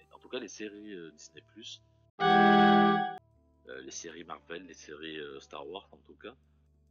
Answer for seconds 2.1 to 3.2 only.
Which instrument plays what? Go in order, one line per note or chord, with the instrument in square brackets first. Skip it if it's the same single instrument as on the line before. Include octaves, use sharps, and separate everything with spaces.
[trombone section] E3 G#3 [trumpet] G4 [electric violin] F#5 G#6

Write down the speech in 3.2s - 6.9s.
les séries Marvel, les séries euh, Star Wars en tout cas,